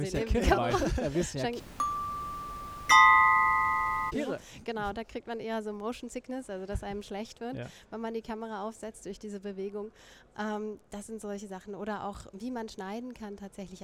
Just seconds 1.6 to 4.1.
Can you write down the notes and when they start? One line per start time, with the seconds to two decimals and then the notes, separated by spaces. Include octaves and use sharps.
1.80 D6
2.89 A5 C6 D#6 B6 C7